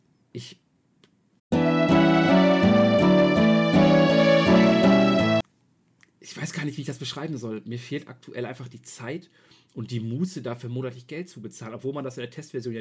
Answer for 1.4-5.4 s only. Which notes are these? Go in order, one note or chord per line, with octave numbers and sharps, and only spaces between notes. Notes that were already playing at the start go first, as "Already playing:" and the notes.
E3 B3 D4 E5
E3 G3 C#4 E4 F#5
F#3 C#4 E4 D5
A2 G3 B3
D3 F#3 B3 E4
E3 A3 E4
E3 G3 B3 D4 C#5
E3 A3 C#4 D5
B2 F#3 A3 C#4 E4 E5
B2 G3 C#4 E4 E5
A2 E3 A3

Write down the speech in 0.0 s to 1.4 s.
ich,